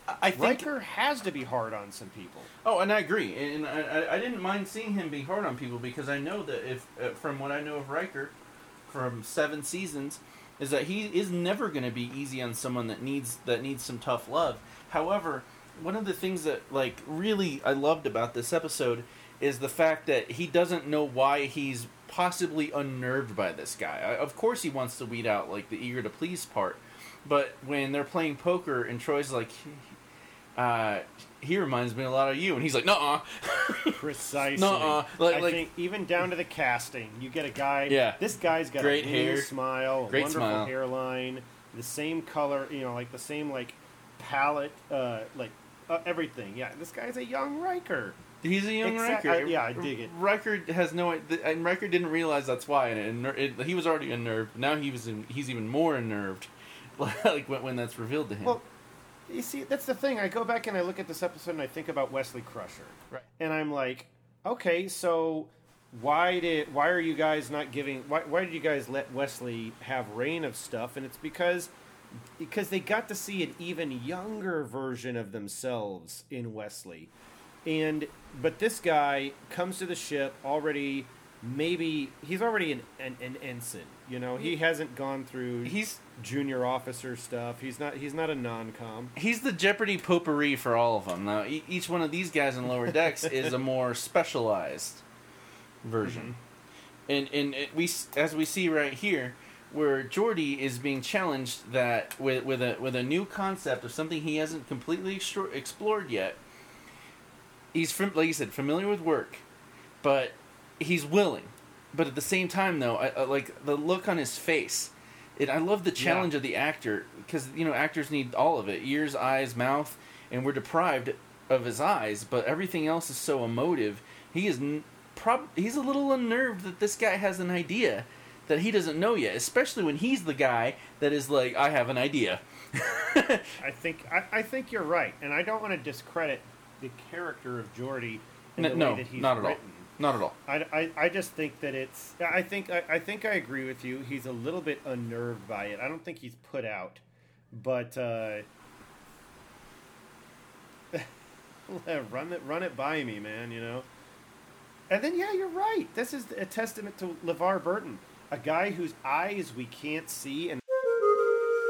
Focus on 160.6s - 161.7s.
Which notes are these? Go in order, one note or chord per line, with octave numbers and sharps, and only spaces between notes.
C5
A#4
G#4
A#4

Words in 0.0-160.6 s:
I think Riker has to be hard on some people. Oh, and I agree, and I, I, I didn't mind seeing him be hard on people because I know that if, uh, from what I know of Riker, from seven seasons, is that he is never going to be easy on someone that needs that needs some tough love. However, one of the things that like really I loved about this episode is the fact that he doesn't know why he's possibly unnerved by this guy. Of course, he wants to weed out like the eager to please part, but when they're playing poker and Troi's like, uh, he reminds me a lot of you, and he's like, "Nuh-uh." Precisely. Nuh-uh. Like- I like- think even down to the casting, you get a guy. Yeah. This guy's got Great a hair. smile, a Great wonderful smile. hairline, the same color. You know, like the same like palette, uh, like uh, everything. Yeah, this guy's a young Riker. He's a young Exact- Riker. I- yeah, I dig it. Riker has no, and Riker didn't realize that's why, and it, it, he was already unnerved. Now he was, in, he's even more unnerved, like when, when that's revealed to him. Well, you see, that's the thing. I go back and I look at this episode and I think about Wesley Crusher, Right. and I'm like, okay, so why did why are you guys not giving? Why why did you guys let Wesley have reign of stuff? And it's because because they got to see an even younger version of themselves in Wesley, and but this guy comes to the ship already. Maybe he's already an, an, an ensign. You know, he hasn't gone through he's junior officer stuff. He's not. He's not a non-com. he's the Jeopardy potpourri for all of them. Now, e- each one of these guys in lower decks is a more specialized version, mm-hmm. and and it, we as we see right here, where Geordi is being challenged that with with a with a new concept of something he hasn't completely extro- explored yet. He's fam- like you said, familiar with work, but he's willing. But at the same time, though, I, I like the look on his face. It, I love the challenge of the actor because you know actors need all of it: ears, eyes, mouth, and we're deprived of his eyes. But everything else is so emotive. He is n- prob- he's a little unnerved that this guy has an idea that he doesn't know yet, especially when he's the guy that is like, "I have an idea." I think I, I think you're right, and I don't want to discredit the character of Geordi in N- the no, way that he's not at all. Not at all. I, I, I just think that it's I think I, I think I agree with you. He's a little bit unnerved by it. I don't think he's put out, but uh, run it, run it by me, man. You know. And then, yeah, you're right. This is a testament to LeVar Burton, a guy whose eyes we can't see, and